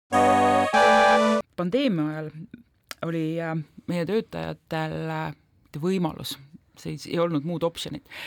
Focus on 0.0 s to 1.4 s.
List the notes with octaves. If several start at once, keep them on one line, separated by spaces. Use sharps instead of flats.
G2 B3 C#5 D#5
A3 B4 D5 G5 G#5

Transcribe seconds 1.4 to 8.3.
pandeemia ajal oli äh, meie töötajatel äh, võimalus, siis ei olnud muud optsionit,